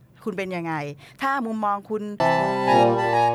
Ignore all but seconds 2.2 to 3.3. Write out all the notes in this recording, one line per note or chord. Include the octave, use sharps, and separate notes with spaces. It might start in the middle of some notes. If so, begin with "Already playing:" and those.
Already playing: C3 E3 A5 B5
G3
A#2 G#5 A#5
A#2 A5 B5
G#5 A#5